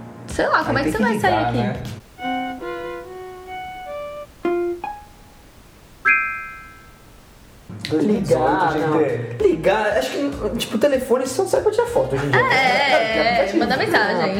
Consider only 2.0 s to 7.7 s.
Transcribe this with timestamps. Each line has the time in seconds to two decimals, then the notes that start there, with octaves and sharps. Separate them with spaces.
2.19 C4 F#5
2.62 F4 B4
3.05 F#4
3.47 F#5
3.87 D5
4.45 F4
4.84 G#5
6.05 E6 G6 G#6 C7 D7 D#7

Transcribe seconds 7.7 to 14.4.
Ligar, tinha que não. ter. Ligar, acho que, tipo, telefone só sai pra tirar foto hoje em dia. É, é, manda mensagem.